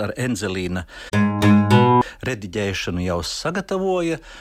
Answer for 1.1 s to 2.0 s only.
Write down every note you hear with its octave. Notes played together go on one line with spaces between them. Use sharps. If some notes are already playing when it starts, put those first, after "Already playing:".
G#2
G#2
B2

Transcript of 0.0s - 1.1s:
ar Enzelīna